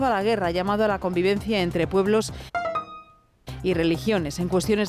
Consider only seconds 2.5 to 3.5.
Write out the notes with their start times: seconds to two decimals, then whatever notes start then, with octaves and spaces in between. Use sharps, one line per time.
2.55 F5
2.65 E5
2.75 D#6